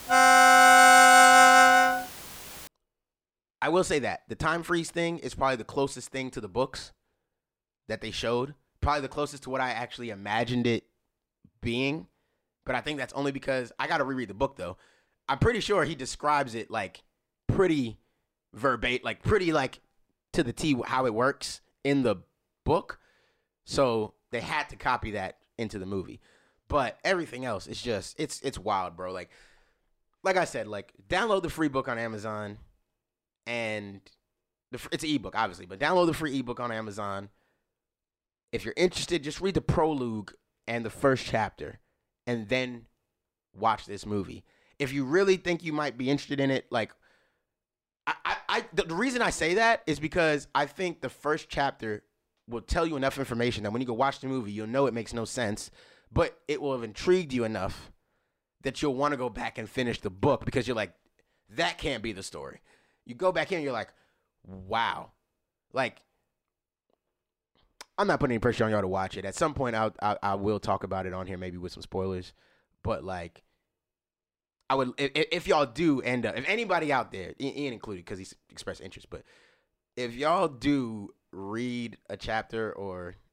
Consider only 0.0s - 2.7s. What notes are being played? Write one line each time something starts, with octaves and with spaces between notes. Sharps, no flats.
C4 F#5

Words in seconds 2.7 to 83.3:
I will say that the time freeze thing is probably the closest thing to the books that they showed. Probably the closest to what I actually imagined it being. But I think that's only because I got to reread the book though. I'm pretty sure he describes it like pretty verbatim, like pretty like to the T how it works in the book. So they had to copy that into the movie. But everything else is just it's it's wild, bro. Like like I said, like download the free book on Amazon, and the it's an ebook, obviously, but download the free ebook on Amazon. If you're interested, just read the prologue and the first chapter, and then watch this movie. If you really think you might be interested in it, like I, I, the reason I say that is because I think the first chapter will tell you enough information that when you go watch the movie, you'll know it makes no sense, but it will have intrigued you enough that you'll want to go back and finish the book because you're like, that can't be the story. You go back in and you're like, wow. Like, I'm not putting any pressure on y'all to watch it. At some point, I'll, I, I will talk about it on here, maybe with some spoilers. But, like, I would, if, if y'all do end up, if anybody out there, Ian included, because he's expressed interest, but if y'all do read a chapter or